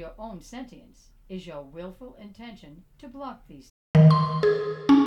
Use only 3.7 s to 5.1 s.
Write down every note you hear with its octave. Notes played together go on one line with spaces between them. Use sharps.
D#3
C6
G#4
C#4